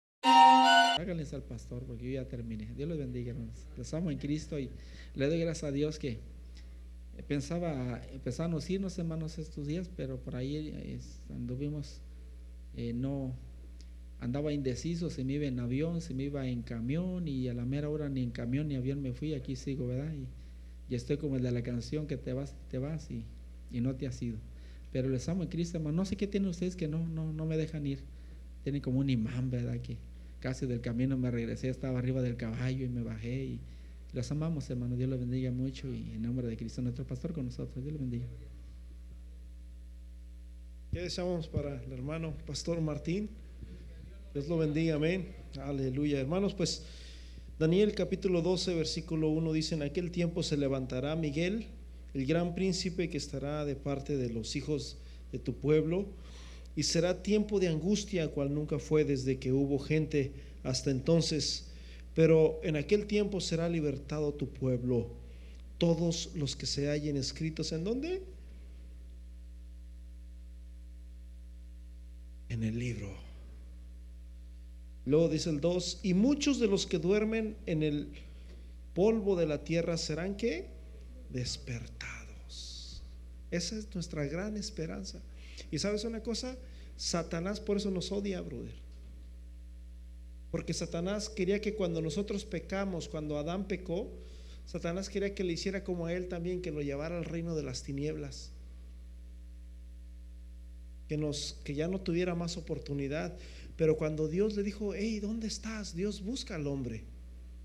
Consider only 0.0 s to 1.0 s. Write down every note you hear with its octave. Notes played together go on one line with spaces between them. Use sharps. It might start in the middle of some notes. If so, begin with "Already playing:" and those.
C4 A#5
F5 F#6